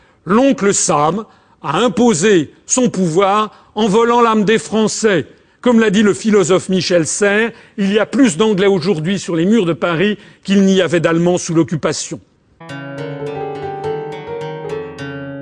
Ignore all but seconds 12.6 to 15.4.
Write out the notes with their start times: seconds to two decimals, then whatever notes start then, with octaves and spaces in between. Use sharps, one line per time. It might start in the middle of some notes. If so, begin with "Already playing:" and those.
Already playing: E3 B3
12.69 C#3
12.97 D3 A#4
13.20 A4
13.26 G3
13.35 G4
13.40 G#4
13.55 D3
13.62 G4
13.84 D#3 A4
14.12 F#3
14.27 A#4
14.41 D#3
14.64 G#4
14.69 F2 A4
14.98 C#3